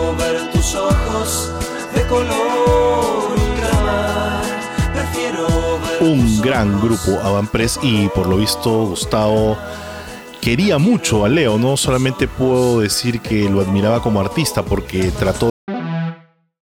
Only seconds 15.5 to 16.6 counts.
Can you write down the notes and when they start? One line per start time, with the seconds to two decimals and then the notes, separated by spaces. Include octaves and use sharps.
15.68 G3
15.74 B3
15.80 E3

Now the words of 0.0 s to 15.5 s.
ver tus ojos de color ultramar. Prefiero ver un gran grupo Avant Press y por lo visto Gustavo quería mucho a Leo, no solamente puedo decir que lo admiraba como artista porque trató